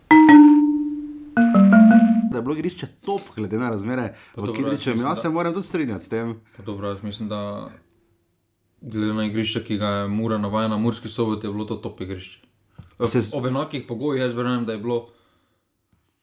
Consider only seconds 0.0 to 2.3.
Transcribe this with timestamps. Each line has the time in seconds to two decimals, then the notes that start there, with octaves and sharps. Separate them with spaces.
0.11 D#4
0.29 D4
1.37 A#3
1.55 G3
1.73 A3
1.91 A#3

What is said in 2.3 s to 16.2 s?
da je bilo igrišče top, glede na razmere Pa v dobro, Kidričevem. jaz Jaz se da- moram tudi strinjati s tem. pa dobro, jaz mislim, da glede na igrišče, ki ga je Mura navajena, Murski sobot je bilo to top igrišče. Se- Ob enakih pogojih jaz verjamem, da je bilo.